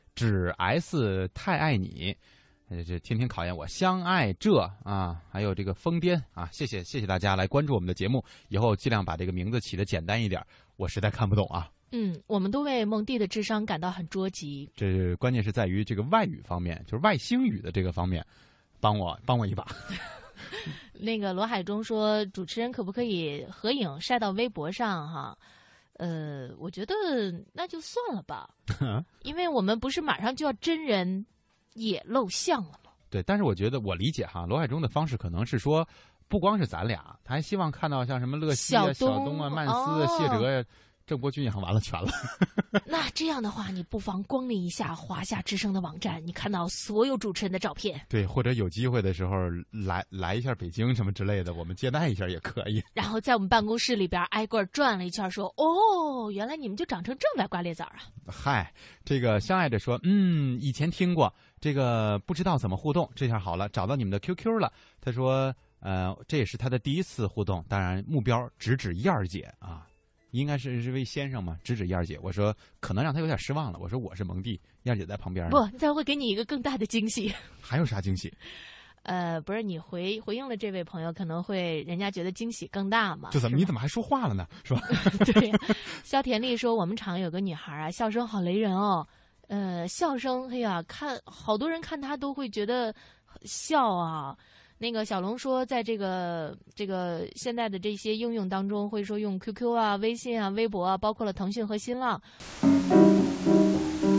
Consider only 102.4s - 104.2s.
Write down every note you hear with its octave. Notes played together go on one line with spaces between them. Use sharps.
F#2
E3 G3 D#4 F#4
F#2
E3 G3 D#4 F#4
D#2
D#3 G3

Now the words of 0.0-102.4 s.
只 S 太爱你。呃，这天天考验我，相爱这啊，还有这个疯癫啊，谢谢谢谢大家来关注我们的节目，以后尽量把这个名字起的简单一点，我实在看不懂啊。嗯，我们都为蒙蒂的智商感到很着急。这关键是在于这个外语方面，就是外星语的这个方面，帮我帮我一把。那个罗海中说，主持人可不可以合影晒到微博上哈？呃，我觉得那就算了吧，因为我们不是马上就要真人。也露相了吗？对，但是我觉得我理解哈，罗海中的方式可能是说，不光是咱俩，他还希望看到像什么乐西啊、小东啊、曼斯啊、谢哲呀、郑伯君呀，完了全了。那这样的话，你不妨光临一下华夏之声的网站，你看到所有主持人的照片。对，或者有机会的时候来来一下北京什么之类的，我们接待一下也可以。然后在我们办公室里边挨个转了一圈，说：“哦，原来你们就长成这歪瓜裂枣啊！”嗨，这个相爱着说，嗯，以前听过。这个不知道怎么互动，这下好了，找到你们的 QQ 了。他说，呃，这也是他的第一次互动，当然目标直指燕儿姐啊，应该是这位先生嘛，直指燕儿姐。我说可能让他有点失望了，我说我是蒙蒂，燕儿姐在旁边。不，他会给你一个更大的惊喜。还有啥惊喜？呃，不是你回回应了这位朋友，可能会人家觉得惊喜更大嘛？就怎么你怎么还说话了呢？是吧？对，肖田丽说，我们厂有个女孩啊，笑声好雷人哦。呃，笑声，哎呀，看好多人看他都会觉得笑啊。那个小龙说，在这个这个现在的这些应用当中，会说用 QQ 啊、微信啊、微博啊，包括了腾讯和新浪，